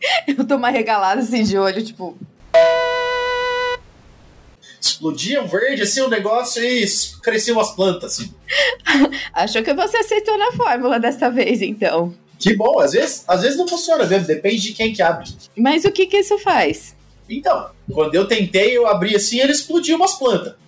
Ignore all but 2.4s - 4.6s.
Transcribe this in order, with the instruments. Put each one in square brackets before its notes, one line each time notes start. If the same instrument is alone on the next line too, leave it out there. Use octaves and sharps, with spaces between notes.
[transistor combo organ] B4 [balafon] E5